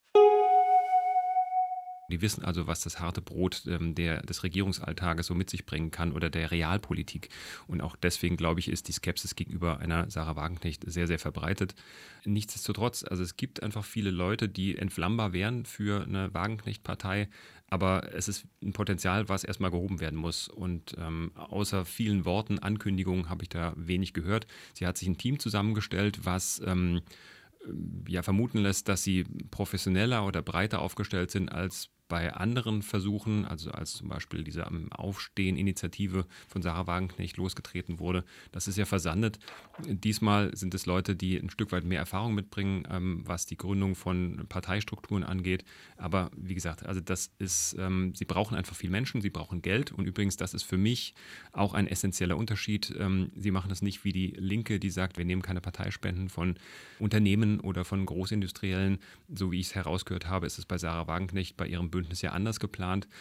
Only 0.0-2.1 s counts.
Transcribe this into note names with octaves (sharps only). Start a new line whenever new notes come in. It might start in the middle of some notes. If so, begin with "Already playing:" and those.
G#4 F#5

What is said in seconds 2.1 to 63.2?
Die wissen also, was das harte Brot ähm, der, des Regierungsalltages so mit sich bringen kann oder der Realpolitik. Und auch deswegen, glaube ich, ist die Skepsis gegenüber einer Sarah Wagenknecht sehr, sehr verbreitet. Nichtsdestotrotz, also es gibt einfach viele Leute, die entflammbar wären für eine Wagenknecht-Partei, aber es ist ein Potenzial, was erstmal gehoben werden muss. Und ähm, außer vielen Worten, Ankündigungen habe ich da wenig gehört. Sie hat sich ein Team zusammengestellt, was ähm, ja vermuten lässt, dass sie professioneller oder breiter aufgestellt sind als bei anderen Versuchen, also als zum Beispiel diese Aufstehen-Initiative von Sarah Wagenknecht losgetreten wurde, das ist ja versandet. Diesmal sind es Leute, die ein Stück weit mehr Erfahrung mitbringen, ähm, was die Gründung von Parteistrukturen angeht. Aber wie gesagt, also das ist, ähm, sie brauchen einfach viel Menschen, sie brauchen Geld. Und übrigens, das ist für mich auch ein essentieller Unterschied. Ähm, sie machen das nicht wie die Linke, die sagt, wir nehmen keine Parteispenden von Unternehmen oder von Großindustriellen. So wie ich es herausgehört habe, ist es bei Sarah Wagenknecht bei ihrem Bündnis ja anders geplant.